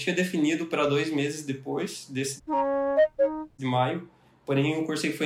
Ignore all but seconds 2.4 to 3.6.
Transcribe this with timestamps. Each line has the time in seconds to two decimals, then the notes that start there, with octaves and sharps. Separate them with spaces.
2.47 D#4
2.52 C#4 A#5
2.96 D#5
3.18 D#4 C#5